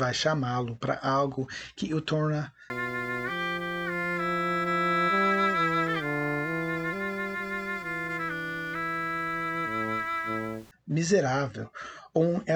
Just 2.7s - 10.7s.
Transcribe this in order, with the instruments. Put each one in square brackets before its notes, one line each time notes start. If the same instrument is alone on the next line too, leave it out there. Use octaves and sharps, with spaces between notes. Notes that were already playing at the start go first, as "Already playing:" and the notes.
Already playing: [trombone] B2 [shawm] F4
[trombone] F3 [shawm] G4
[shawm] G4
F4
E4
E4
[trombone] G3
E3
[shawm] A4
G4
[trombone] D3 [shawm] F4
[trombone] E3
G3
G3
[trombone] E3 [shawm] F4
[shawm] F4
E4
D4
E4
[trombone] A2
A2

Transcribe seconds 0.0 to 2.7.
vai chamá-lo para algo que o torna